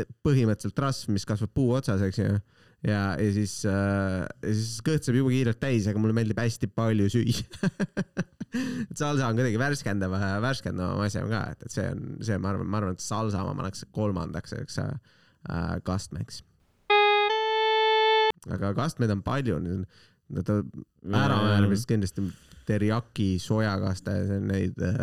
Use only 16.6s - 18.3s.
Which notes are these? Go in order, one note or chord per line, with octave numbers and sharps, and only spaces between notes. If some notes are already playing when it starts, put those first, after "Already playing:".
G#4
A4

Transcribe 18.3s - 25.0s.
aga kastmeid on palju, nad äramäär vist kindlasti teriyaki, sojakaste, neid,